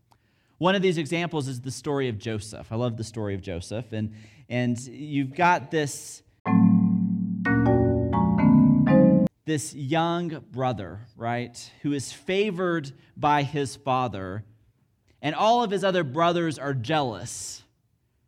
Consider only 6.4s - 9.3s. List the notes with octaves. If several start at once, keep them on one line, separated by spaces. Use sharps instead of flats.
A2 F3 F#3 A3 C4
D2 A#2 A#3 C#4 F#6 A#6
F2 F#4 D5 G5
F3 G#3 A#5 C#6
D3 D#3 A3 B3 C#4
D#3 F#3 G#3 C4 D#4 C5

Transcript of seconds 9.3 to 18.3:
this young brother, right, who is favored by his father and all of his other brothers are jealous